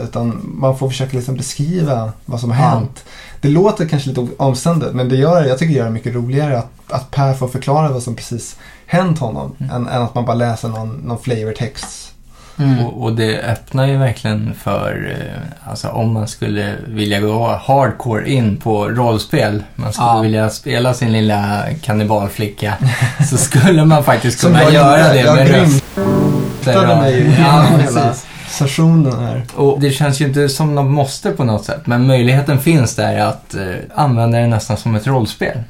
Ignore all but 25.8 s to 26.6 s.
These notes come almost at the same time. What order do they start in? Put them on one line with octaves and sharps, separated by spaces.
G3 G#2 B2 D3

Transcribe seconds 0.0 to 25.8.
Utan man får försöka liksom beskriva vad som har hänt. Det låter kanske lite omständigt men det gör, jag tycker det gör det mycket roligare att, att Per får förklara vad som precis hänt honom. Än, än att man bara läser någon, någon flavortext. Mm. Och, och det öppnar ju verkligen för, eh, alltså om man skulle vilja gå hardcore in på rollspel, man skulle Ja. vilja spela sin lilla kannibalflicka, så skulle man faktiskt kunna jag göra det Jag med grymtade